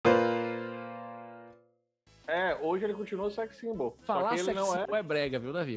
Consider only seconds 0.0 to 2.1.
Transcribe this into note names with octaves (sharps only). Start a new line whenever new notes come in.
A#2 A#3 F4 B4 C5